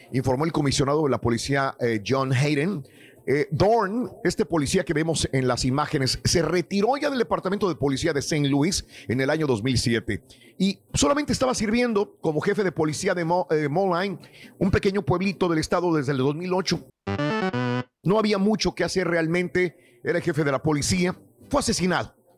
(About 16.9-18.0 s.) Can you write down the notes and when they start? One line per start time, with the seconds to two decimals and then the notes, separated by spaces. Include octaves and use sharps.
17.07 G2
17.18 D3
17.30 A3
17.42 F#3
17.53 B2